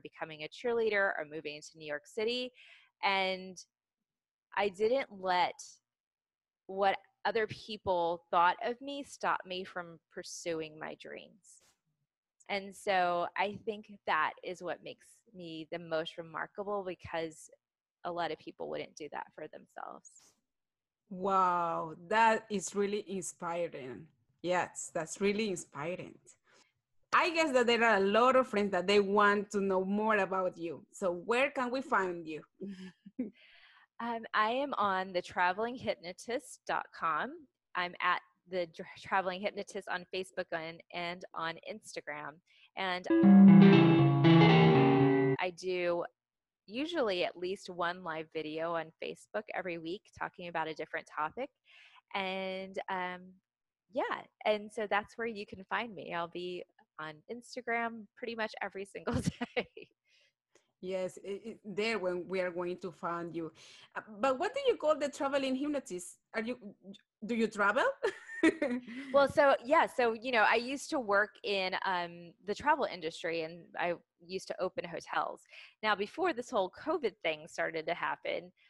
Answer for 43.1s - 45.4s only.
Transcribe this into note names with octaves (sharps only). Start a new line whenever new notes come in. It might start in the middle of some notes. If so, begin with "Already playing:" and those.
Already playing: E4 C#5
G3
E3
G4
C#3 E4
C#3
E3 E4
G#4
A#3 G4
C#3
C#3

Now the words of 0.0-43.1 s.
becoming a cheerleader or moving into New York City. And I didn't let what other people thought of me stop me from pursuing my dreams. And so I think that is what makes me the most remarkable because a lot of people wouldn't do that for themselves. Wow, that is really inspiring. Yes, that's really inspiring. I guess that there are a lot of friends that they want to know more about you. So where can we find you? um, I am on the travelinghypnotist.com. I'm at the traveling hypnotist on Facebook and, and on Instagram. And